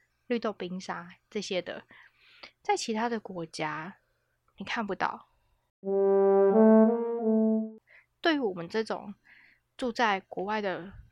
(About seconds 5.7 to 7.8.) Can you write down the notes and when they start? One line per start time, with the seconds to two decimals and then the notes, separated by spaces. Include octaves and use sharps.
5.85 G3
6.53 A3
6.86 A#3
7.21 A3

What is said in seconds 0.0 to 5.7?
绿豆冰沙这些的，在其他的国家你看不到。